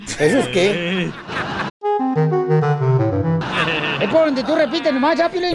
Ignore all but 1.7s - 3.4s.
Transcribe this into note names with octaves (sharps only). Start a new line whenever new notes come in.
G#4
C4
D#3
F#4
D#3
D3
C3
A2
G2
E3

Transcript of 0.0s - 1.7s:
¿Eso es qué?